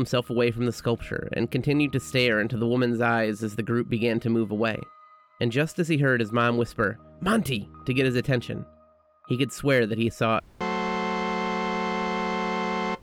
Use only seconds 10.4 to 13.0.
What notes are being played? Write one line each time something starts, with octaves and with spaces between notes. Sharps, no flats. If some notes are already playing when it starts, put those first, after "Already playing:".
F#3 A3 C5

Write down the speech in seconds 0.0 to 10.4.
himself away from the sculpture and continued to stare into the woman's eyes as the group began to move away. And just as he heard his mom whisper, Monty, to get his attention, he could swear that he saw